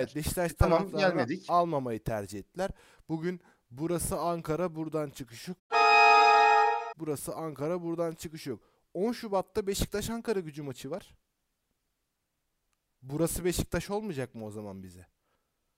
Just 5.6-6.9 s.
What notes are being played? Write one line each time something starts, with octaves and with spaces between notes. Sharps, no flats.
A4 A#4 F5 G#5 D#6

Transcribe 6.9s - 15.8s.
Burası Ankara buradan çıkış yok. 10 Şubat'ta Beşiktaş Ankara gücü maçı var. Burası Beşiktaş olmayacak mı o zaman bize?